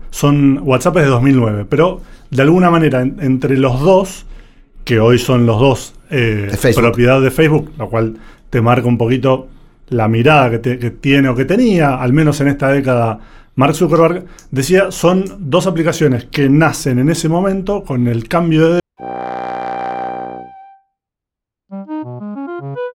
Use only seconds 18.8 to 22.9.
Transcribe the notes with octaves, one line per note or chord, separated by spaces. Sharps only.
B1 G5
G3
D#4
B2
G#3
C#4
F4
C#3
B4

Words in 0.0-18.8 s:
Son WhatsApp es de 2009, pero de alguna manera entre los dos, que hoy son los dos eh, propiedad de Facebook, lo cual te marca un poquito la mirada que, que tiene o que tenía, al menos en esta década Mark Zuckerberg decía, son dos aplicaciones que nacen en ese momento con el cambio de